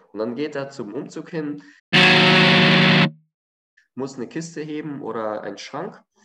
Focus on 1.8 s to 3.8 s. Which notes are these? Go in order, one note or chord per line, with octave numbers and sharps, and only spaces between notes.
D#2 F#3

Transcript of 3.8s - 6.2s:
muss eine Kiste heben oder einen Schrank